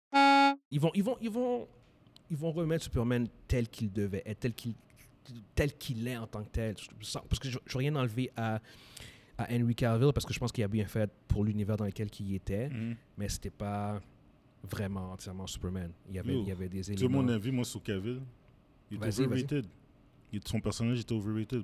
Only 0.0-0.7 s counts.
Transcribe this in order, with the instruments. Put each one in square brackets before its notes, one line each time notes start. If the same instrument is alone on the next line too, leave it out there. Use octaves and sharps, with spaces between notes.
[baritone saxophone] C#4